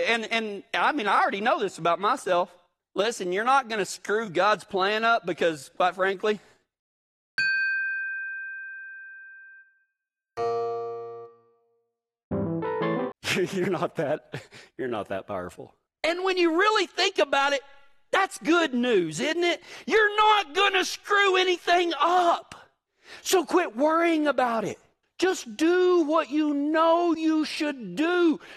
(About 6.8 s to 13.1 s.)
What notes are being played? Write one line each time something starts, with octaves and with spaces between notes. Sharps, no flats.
G6 D#7
A#2
E2 G#2 G3 C4
E3
A4 B4 A#5
E3 A3 G#4 C#5 C6 A6
B3 C4 G4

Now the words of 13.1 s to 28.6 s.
you're not that, you're not that powerful. And when you really think about it, that's good news, isn't it? You're not going to screw anything up. So quit worrying about it. Just do what you know you should do.